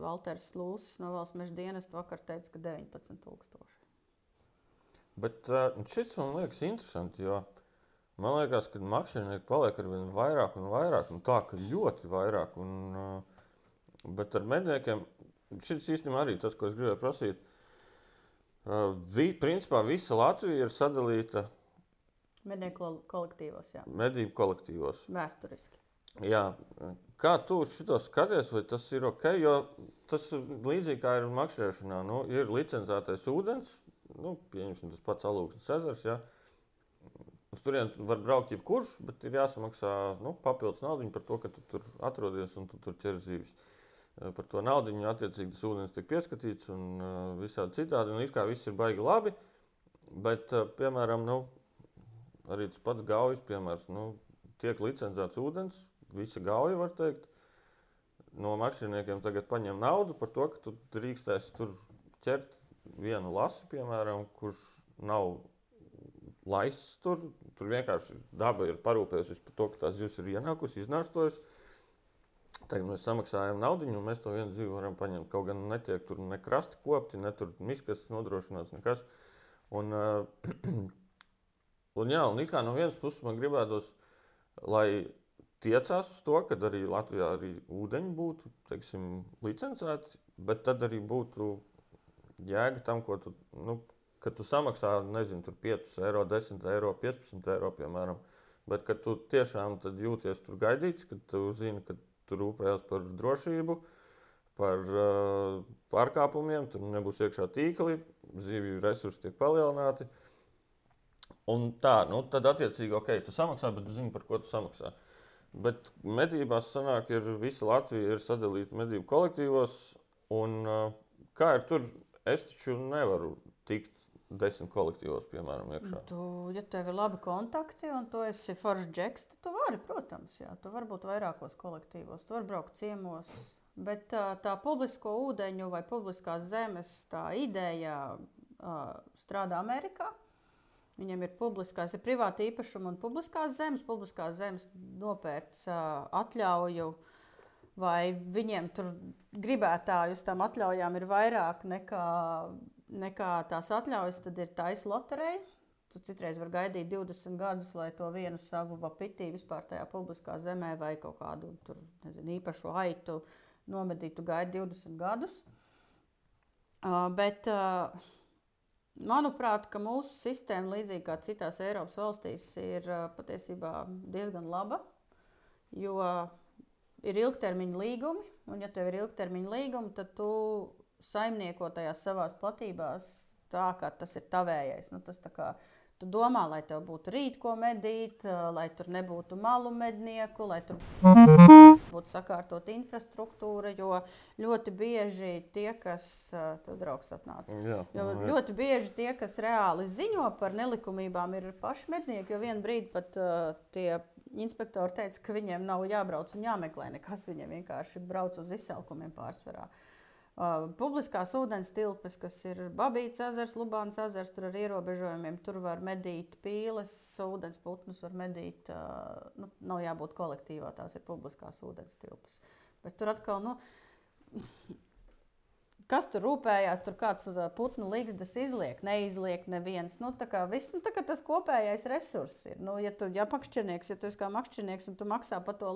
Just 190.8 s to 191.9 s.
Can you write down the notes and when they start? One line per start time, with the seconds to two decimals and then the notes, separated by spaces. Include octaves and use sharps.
191.04 F#3
191.15 A#3
191.26 D#3
191.37 F3
191.48 D#4